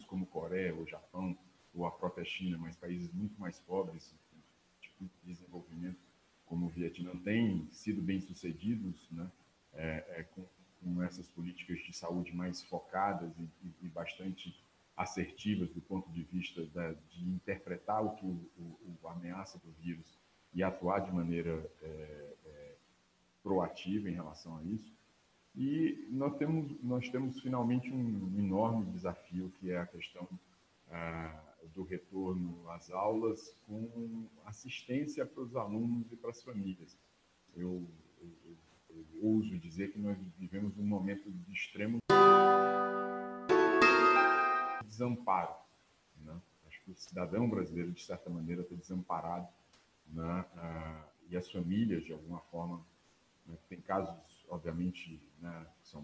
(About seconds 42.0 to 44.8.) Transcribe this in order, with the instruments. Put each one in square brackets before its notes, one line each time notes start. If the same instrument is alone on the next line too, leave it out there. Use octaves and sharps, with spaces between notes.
[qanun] G3 [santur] B3
[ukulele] E4 F#4 A4 [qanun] C#5
[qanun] A#4 C5 [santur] D#6
[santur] G5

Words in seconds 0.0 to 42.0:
como Coreia ou Japão ou a própria China, mas países muito mais pobres, tipo de desenvolvimento, como o Vietnã, têm sido bem sucedidos, né, é, é, com com essas políticas de saúde mais focadas e, e, e bastante assertivas do ponto de vista da, de interpretar o que o, o, o, ameaça do vírus e atuar de maneira é, é, proativa em relação a isso. E nós temos, nós temos finalmente um enorme desafio que é a questão ah, do retorno às aulas com assistência para os alunos e para as famílias. Eu, eu, eu ouso dizer que nós vivemos um momento de extremo